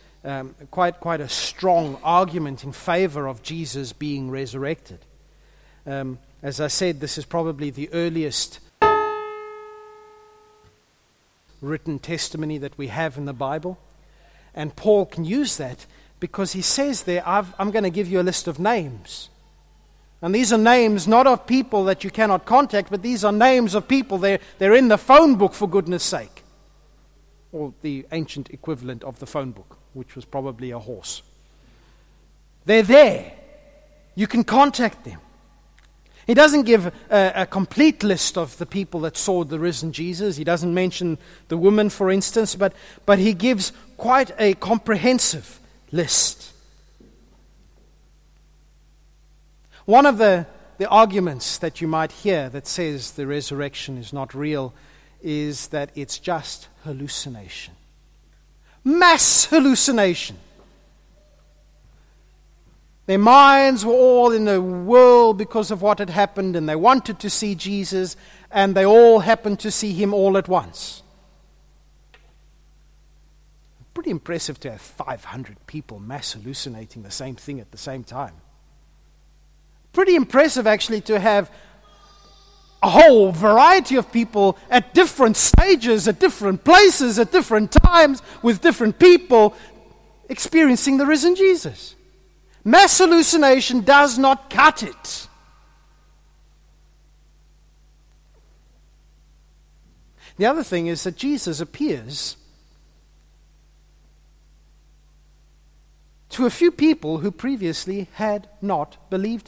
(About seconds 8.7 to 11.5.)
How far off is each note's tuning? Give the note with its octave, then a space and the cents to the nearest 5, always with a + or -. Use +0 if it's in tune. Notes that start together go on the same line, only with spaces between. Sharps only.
G#4 +35 A5 +0